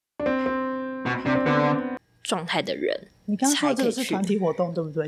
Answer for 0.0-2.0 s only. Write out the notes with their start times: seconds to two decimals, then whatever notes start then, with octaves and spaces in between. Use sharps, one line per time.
0.19 D4
0.26 C4
0.46 C4
1.06 B2
1.26 C3 D4
1.35 C4
1.46 D3 B3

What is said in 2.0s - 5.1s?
状态的人。你刚刚说的这个是团体活动，对不对？